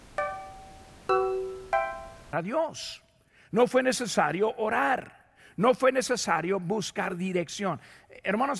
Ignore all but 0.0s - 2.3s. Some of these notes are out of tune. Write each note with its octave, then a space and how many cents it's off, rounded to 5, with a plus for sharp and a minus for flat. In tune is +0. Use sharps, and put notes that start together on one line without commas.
D5 +0 G5 -40
F#4 +45 B4 +20 E6 +5
E5 +10 G5 +0 C6 -15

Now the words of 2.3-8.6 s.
a Dios. No fue necesario orar. No fue necesario buscar dirección. Hermanos,